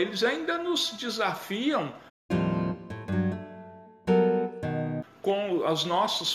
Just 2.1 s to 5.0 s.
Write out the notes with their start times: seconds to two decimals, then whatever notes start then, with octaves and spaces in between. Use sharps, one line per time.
2.30 D#2 A2 F3 G3 C4 F4
2.90 A2
3.08 G2 F#3
3.32 A3
4.07 F#3 G3 B3 A4 A#4
4.63 B2 D#3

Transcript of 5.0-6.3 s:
com as nossas